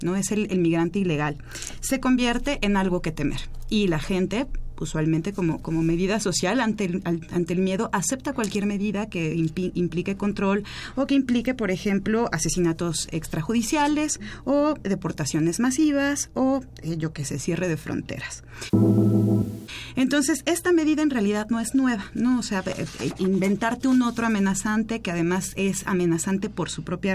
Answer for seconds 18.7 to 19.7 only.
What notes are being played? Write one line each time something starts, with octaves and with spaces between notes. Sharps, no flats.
A2 G3 G#3 B3 E4